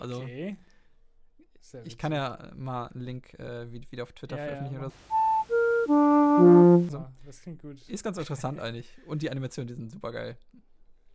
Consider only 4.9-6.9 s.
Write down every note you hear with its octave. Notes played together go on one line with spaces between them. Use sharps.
A5
A#4
D4
F3